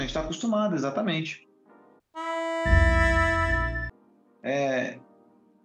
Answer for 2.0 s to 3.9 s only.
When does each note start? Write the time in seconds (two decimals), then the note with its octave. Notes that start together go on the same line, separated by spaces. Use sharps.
2.17 E4
2.66 F1 B1 E2 A6
3.45 A#1